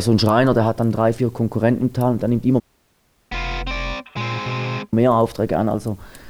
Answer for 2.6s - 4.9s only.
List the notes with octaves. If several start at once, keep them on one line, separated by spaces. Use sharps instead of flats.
F1 B3 F4
C4 D5
A#2 G#3 C4
B2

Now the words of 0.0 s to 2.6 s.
So ein Schreiner, der hat dann drei, vier Konkurrenten im Tal und dann nimmt immer